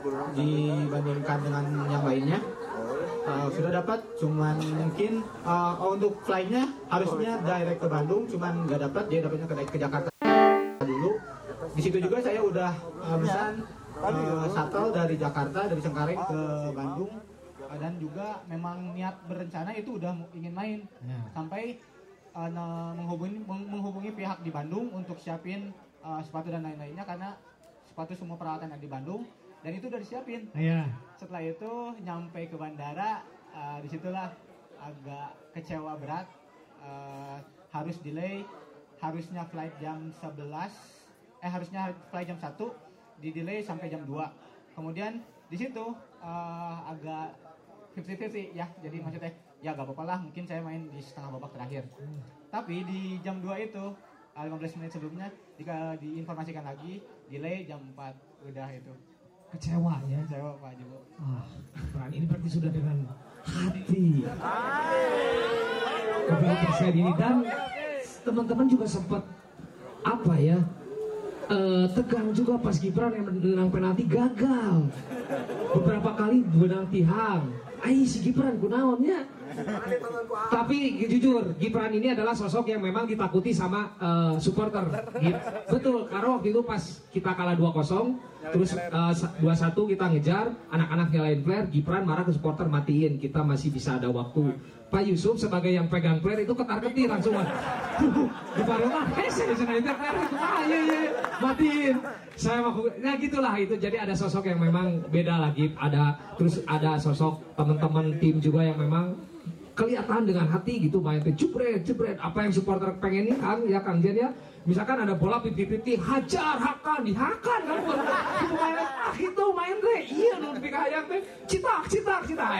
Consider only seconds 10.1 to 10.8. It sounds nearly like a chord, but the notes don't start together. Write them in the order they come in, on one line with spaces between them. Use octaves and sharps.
D4 A3 G4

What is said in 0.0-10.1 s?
dibandingkan dengan yang lainnya. Eh, sudah dapat, cuman mungkin oh, untuk flightnya harusnya direct ke Bandung, cuman nggak dapat, dia dapatnya ke, ke Jakarta